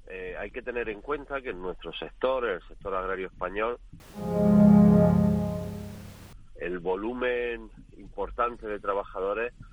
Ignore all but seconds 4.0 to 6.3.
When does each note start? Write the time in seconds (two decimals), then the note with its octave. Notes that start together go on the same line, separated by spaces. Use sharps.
4.15 C#2 G2 B2 F3 G#3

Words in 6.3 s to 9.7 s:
el volumen importante de trabajadores